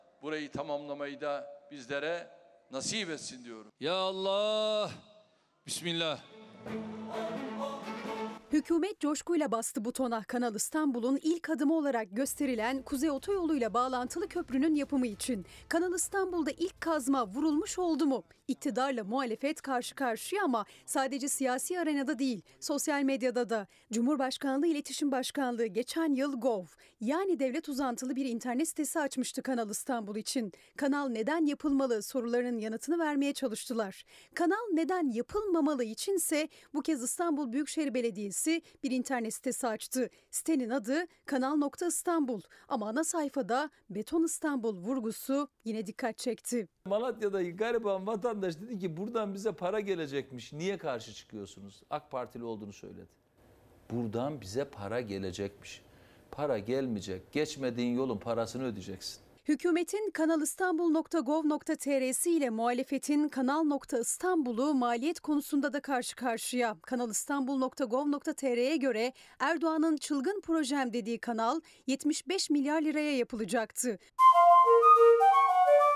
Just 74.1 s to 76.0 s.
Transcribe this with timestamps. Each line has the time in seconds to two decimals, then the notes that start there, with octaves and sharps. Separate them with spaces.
74.19 C6
74.34 F5
74.49 C6
74.65 A#4
74.81 D#6
74.95 A#4
75.20 G5
75.33 C#6
75.48 F#5
75.66 D5
75.80 D6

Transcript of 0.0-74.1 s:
burayı tamamlamayı da bizlere nasip etsin diyorum. Ya Allah, Bismillah. Hükümet coşkuyla bastı butona Kanal İstanbul'un ilk adımı olarak gösterilen Kuzey Otoyolu'yla bağlantılı köprünün yapımı için. Kanal İstanbul'da ilk kazma vurulmuş oldu mu? İktidarla muhalefet karşı karşıya ama sadece siyasi arenada değil, sosyal medyada da. Cumhurbaşkanlığı İletişim Başkanlığı geçen yıl Gov yani devlet uzantılı bir internet sitesi açmıştı Kanal İstanbul için. Kanal neden yapılmalı sorularının yanıtını vermeye çalıştılar. Kanal neden yapılmamalı içinse bu kez İstanbul Büyükşehir Belediyesi bir internet sitesi açtı. Sitenin adı Kanal.İstanbul ama ana sayfada Beton İstanbul vurgusu yine dikkat çekti. Malatya'da gariban vatandaş dedi ki buradan bize para gelecekmiş. Niye karşı çıkıyorsunuz? AK Partili olduğunu söyledi. Buradan bize para gelecekmiş. Para gelmeyecek. Geçmediğin yolun parasını ödeyeceksin. Hükümetin kanalistanbul.gov.tr'si ile muhalefetin kanal.istanbul'u maliyet konusunda da karşı karşıya. Kanalistanbul.gov.tr'ye göre Erdoğan'ın çılgın projem dediği kanal 75 milyar liraya yapılacaktı.